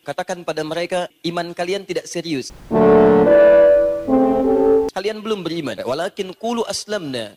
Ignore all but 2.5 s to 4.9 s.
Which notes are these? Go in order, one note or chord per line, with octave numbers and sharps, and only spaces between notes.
A#2 D3 F#3 A3
E4 B4 D5
C#3 A3 C4
C#4 G4 A4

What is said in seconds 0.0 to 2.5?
Katakan pada mereka, iman kalian tidak serius.